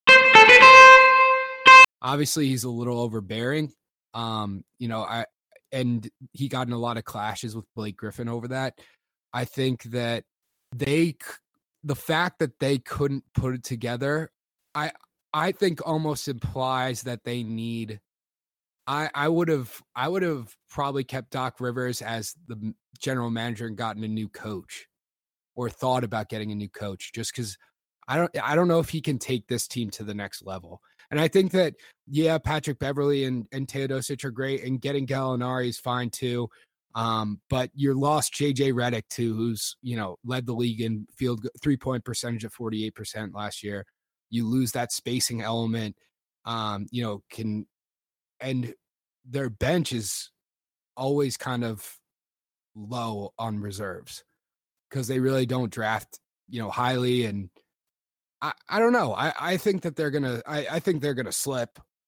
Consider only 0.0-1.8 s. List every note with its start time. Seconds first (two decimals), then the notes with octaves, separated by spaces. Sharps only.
0.09 C5
0.35 A4
0.49 B4
0.62 C5
1.67 C5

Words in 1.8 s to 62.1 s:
Obviously, he's a little overbearing. Um, you know, I and he got in a lot of clashes with Blake Griffin over that. I think that they the fact that they couldn't put it together, I I think almost implies that they need I I would have I would have probably kept Doc Rivers as the general manager and gotten a new coach or thought about getting a new coach just cuz I don't I don't know if he can take this team to the next level. And I think that yeah, Patrick Beverly and and Teodosic are great and getting Gallinari is fine too. Um, but you lost JJ Redick too, who's you know led the league in field three point percentage at 48% last year. You lose that spacing element. Um, you know, can and their bench is always kind of low on reserves because they really don't draft, you know, highly and I, I don't know. I, I think that they're gonna I, I think they're gonna slip